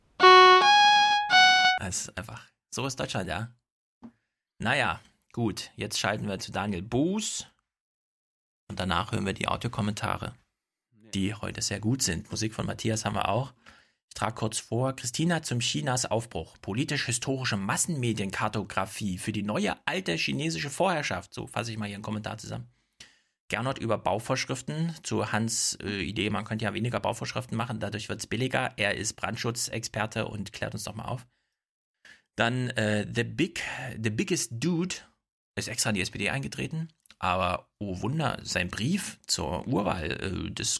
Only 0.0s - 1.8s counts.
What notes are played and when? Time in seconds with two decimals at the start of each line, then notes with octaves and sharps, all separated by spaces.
0.21 F#4
0.63 G#5
1.32 F#5